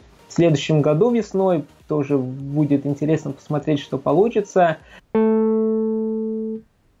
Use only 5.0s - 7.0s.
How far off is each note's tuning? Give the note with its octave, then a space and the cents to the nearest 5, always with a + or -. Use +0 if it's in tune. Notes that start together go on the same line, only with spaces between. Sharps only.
A3 +0 A4 +0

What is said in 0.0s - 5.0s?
в следующем году весной. Тоже будет интересно посмотреть, что получится.